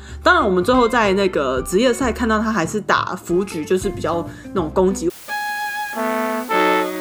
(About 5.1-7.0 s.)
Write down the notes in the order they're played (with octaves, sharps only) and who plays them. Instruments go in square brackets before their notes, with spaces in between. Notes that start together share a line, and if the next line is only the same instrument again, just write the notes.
[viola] G#5
[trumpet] A3 [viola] B3
[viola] F#3 D#4 [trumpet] A4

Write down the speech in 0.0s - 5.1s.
当然，我们最后在那个职业赛看到他还是打福局，就是比较那种攻击。